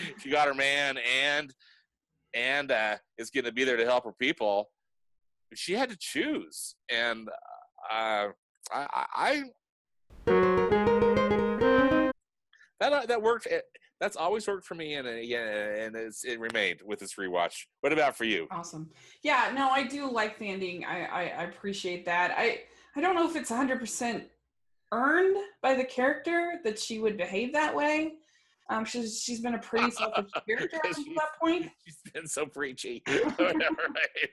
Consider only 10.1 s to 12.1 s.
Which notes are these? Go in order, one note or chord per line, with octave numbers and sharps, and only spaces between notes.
F#3 A#4
C5
A#4
G#3 G#4
A#4
A#4
C5
G#4
A#4
C4 A#4
C#4
D#4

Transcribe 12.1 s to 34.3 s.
that that worked. It, that's always worked for me, and uh, yeah, and it's, it remained with this rewatch. What about for you? Awesome. Yeah, no, I do like the ending. I, I, I appreciate that. I I don't know if it's 100% earned by the character that she would behave that way. Um, she's she's been a pretty selfish character up until that point, She's been so preachy.